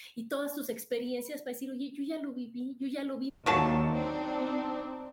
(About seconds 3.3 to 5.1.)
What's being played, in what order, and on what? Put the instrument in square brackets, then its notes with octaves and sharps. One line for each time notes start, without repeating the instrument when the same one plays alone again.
[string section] D#2 [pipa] D3 F#3 A5 [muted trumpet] D#4
[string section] C4 D4